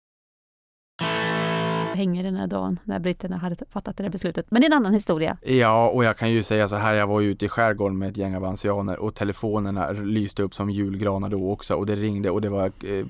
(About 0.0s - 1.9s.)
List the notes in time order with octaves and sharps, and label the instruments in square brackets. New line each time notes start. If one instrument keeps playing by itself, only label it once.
[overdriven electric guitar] E3 A3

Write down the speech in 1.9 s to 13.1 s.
hängig den här dagen när britterna hade fattat det där beslutet. Men det är en annan historia. Ja, och jag kan ju säga så här. Jag var ju ute i skärgården med ett gäng avansianer och telefonerna lyste upp som julgranar då också och det ringde och det var eh,